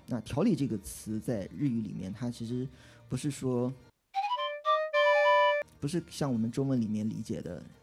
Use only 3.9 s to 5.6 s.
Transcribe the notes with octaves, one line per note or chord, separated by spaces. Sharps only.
G5
G#5
B5
D5 C6
D#5 D6
D5 C6
B5
G#5
B5